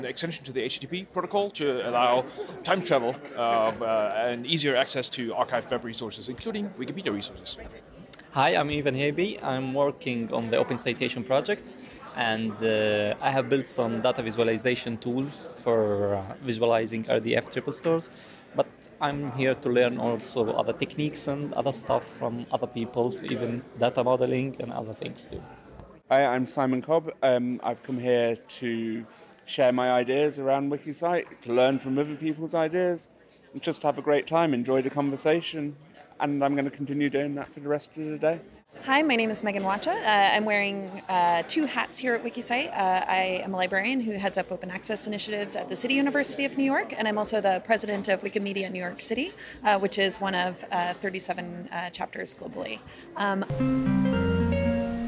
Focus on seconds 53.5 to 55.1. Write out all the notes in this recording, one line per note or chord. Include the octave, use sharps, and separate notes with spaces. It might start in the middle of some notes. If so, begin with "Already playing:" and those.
Already playing: C#3 C5
C4
G3
C5
F2 A#4
A#3
C#5
A#3